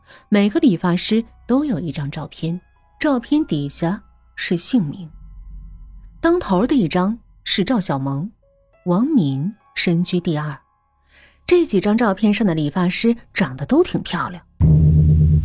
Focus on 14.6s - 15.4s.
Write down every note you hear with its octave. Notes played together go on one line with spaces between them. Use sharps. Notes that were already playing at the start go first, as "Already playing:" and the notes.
E1 D2 D#3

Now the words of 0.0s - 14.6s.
每个理发师都有一张照片，照片底下是姓名。当头的一张是赵小萌，王敏身居第二。这几张照片上的理发师长得都挺漂亮，